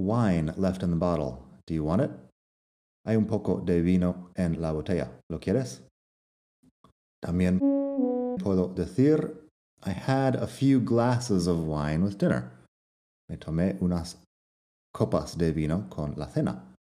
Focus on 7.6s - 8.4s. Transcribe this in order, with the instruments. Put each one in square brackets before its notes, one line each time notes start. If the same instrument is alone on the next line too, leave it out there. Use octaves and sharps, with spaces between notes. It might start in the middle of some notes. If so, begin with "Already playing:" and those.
Already playing: [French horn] C#4
B3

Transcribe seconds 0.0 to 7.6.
wine left in the bottle. Do you want it? Hay un poco de vino en la botella. ¿Lo quieres? También